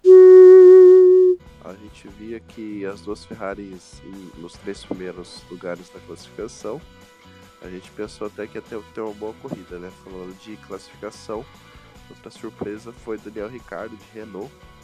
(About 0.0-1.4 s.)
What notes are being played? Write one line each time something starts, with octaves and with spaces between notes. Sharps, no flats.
F#4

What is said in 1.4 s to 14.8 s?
A gente via que as duas Ferraris nos três primeiros lugares da classificação. A gente pensou até que ia ter, ter uma boa corrida, né? Falando de classificação, outra surpresa foi Daniel Ricardo de Renault,